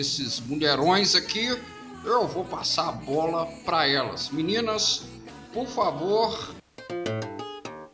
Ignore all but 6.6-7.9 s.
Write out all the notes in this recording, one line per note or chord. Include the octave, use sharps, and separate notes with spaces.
C5
F3
A2
G2
G#4
D#2